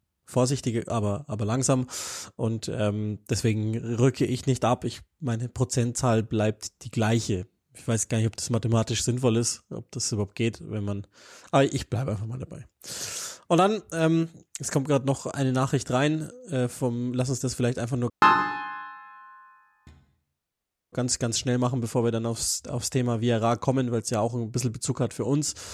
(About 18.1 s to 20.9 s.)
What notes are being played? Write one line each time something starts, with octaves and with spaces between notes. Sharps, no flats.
G#5 A5 C6 D#6 E6 F#6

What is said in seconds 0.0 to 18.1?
vorsichtig, aber, aber langsam. Und ähm, deswegen rücke ich nicht ab. Ich, meine Prozentzahl bleibt die gleiche. Ich weiß gar nicht, ob das mathematisch sinnvoll ist, ob das überhaupt geht, wenn man. Aber ich bleibe einfach mal dabei. Und dann, ähm, es kommt gerade noch eine Nachricht rein äh, vom, lass uns das vielleicht einfach nur